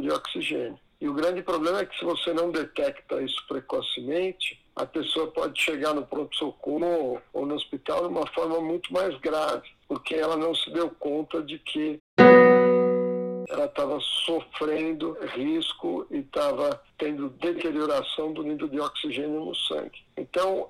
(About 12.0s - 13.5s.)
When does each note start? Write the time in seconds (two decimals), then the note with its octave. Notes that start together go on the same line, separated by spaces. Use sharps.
12.18 F#3 B3